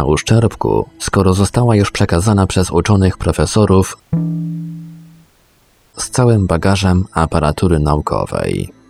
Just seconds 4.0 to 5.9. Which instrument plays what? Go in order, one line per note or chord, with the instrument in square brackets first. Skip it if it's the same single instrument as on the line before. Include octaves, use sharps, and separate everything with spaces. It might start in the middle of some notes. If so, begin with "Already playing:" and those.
[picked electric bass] E3 D4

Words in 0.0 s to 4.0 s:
uszczerbku, skoro została już przekazana przez uczonych profesorów